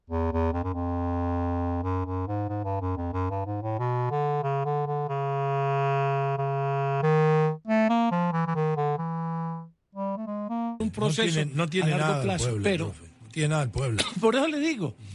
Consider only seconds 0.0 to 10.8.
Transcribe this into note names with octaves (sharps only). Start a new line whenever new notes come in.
E2
E2
F2
F#2
F2
F#2
F#2
G#2
G#2
G2
F#2
F2
F#2
G2
G#2
A2
B2
D3
C#3
D3
D3
C#3
C#3
D#3
A3
A#3
F3
E3
E3
D#3
D3
E3
G3
A3
G#3
A#3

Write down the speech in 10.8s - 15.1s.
un proceso No tiene, no tiene a largo nada plazo. Puebla, pero profe. No tiene nada el Puebla. por eso le digo.